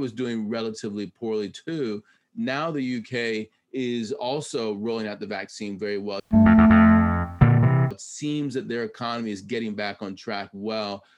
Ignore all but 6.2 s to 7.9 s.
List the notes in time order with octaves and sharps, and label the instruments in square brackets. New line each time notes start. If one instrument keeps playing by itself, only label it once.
[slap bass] G2 [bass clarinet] A3
[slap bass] F2
E2
F2
A#2 D3
C3 E3